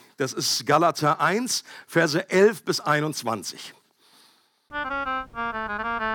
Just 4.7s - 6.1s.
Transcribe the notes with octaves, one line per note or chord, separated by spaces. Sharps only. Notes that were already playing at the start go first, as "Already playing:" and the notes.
D4
C4
C#4
C4
A#3
A3
G#3
A3
A#3
A3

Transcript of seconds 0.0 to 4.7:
Das ist Galater 1, Verse 11 bis 21.